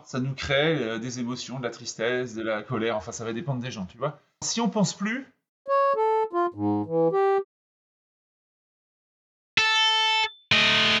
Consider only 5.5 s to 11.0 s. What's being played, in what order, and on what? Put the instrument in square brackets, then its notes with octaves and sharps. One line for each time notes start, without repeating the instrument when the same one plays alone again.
[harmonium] C#5
A4
F4
G#2
E3
G4
[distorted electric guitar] A4
A3 D#5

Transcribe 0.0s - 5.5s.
Ça nous crée euh, des émotions, de la tristesse, de la colère. Enfin, ça va dépendre des gens, tu vois. Si on pense plus,